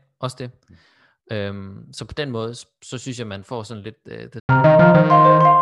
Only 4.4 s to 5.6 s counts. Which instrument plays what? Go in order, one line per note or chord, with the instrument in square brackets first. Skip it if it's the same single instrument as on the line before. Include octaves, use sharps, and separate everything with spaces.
[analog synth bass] C3 [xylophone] A#5 F6
[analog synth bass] D#3 [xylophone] D#5
[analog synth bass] F3 [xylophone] A#5 F6
[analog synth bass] D#3 [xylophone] C5
[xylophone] F5 C6
C5
F5 C6